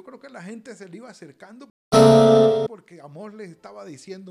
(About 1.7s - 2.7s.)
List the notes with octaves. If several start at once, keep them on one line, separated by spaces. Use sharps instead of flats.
C#3 A3 A#3 C4 D4